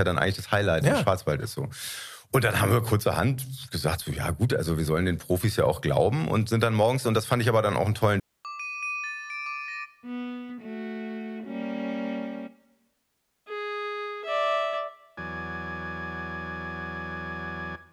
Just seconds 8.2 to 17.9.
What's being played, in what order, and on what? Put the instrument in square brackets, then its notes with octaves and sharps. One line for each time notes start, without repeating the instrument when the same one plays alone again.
[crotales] D6
D#7
D#7
A6
D7
D6
A#6
[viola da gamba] B3
A3 F#4
G3 A#3 C#4
[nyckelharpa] G#4
D5 E5
[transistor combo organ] E2 F#3 D5 G#5